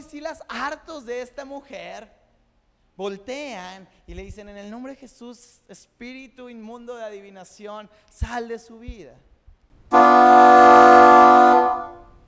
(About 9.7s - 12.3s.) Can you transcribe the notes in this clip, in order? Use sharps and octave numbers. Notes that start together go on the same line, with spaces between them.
B3 D4 F4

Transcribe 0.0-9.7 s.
y Silas, hartos de esta mujer, voltean y le dicen, en el nombre de Jesús, espíritu inmundo de adivinación, sal de su vida.